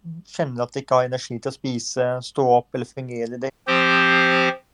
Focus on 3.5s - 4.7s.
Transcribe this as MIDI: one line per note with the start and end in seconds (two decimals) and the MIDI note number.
3.67 4.49 53
3.67 4.49 60
3.67 4.49 67
3.67 4.49 72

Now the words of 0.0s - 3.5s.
kjenner at jeg ikke har energi til å spise, stå opp eller fungere i det